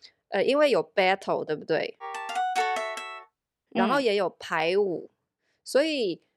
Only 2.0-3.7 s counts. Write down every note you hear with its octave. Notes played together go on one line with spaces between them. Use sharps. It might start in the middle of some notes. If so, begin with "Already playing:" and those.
Already playing: G4 A#4 C#5
A5
F5
F#5
F#4 A4 C#5 F#5
E5
E5